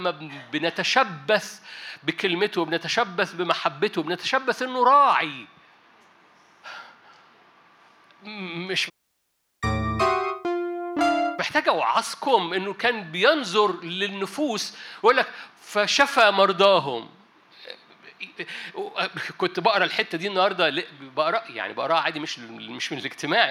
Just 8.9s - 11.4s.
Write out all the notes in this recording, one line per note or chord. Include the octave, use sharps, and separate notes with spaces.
D#2 A2 D6 A#6
F#4 G4 E5 C6 C#6 D#6
F4
D4 E4 F5